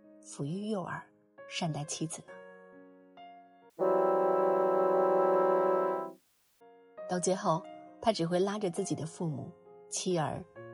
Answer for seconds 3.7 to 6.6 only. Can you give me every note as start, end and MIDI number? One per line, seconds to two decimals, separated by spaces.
3.80 6.11 52
3.80 6.11 54
3.80 6.11 55
3.80 6.11 60
3.80 6.11 64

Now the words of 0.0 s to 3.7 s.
抚育幼儿、善待妻子呢？